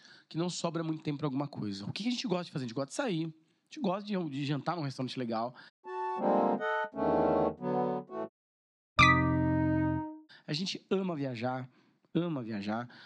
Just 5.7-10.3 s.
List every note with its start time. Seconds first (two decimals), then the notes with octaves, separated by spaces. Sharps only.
5.86 F#4 A5
6.18 D3 F3 G3 G#3 A#3 C4
6.60 A4 D#5 F#5
6.94 E2 D3 D#3 A3 C#4
7.60 D3 F#3 B3
8.10 A2 E3 A3 F#4
8.99 F2 C3 D#4 D6 D#6 B6